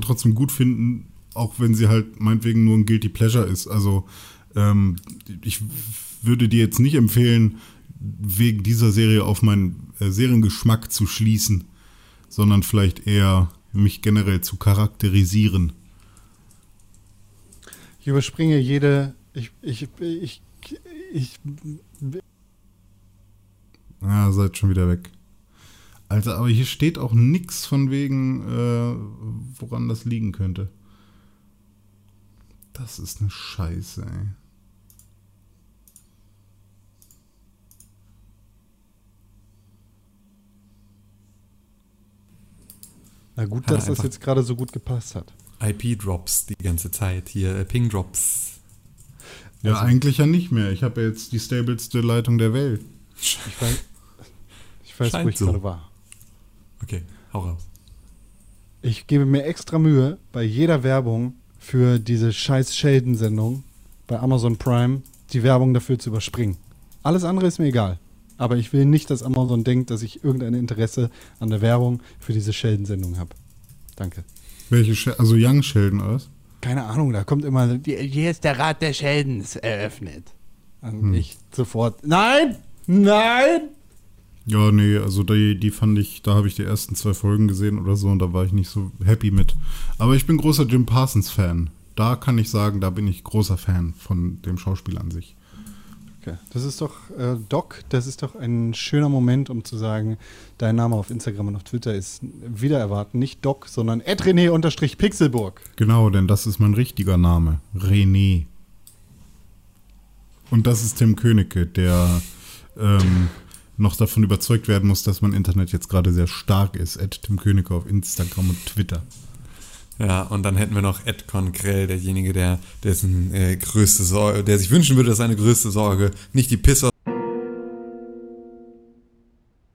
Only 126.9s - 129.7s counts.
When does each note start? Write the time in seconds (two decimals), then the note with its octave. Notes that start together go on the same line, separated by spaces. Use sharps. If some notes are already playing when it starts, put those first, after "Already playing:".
127.07 A#3 B3 F4 A#4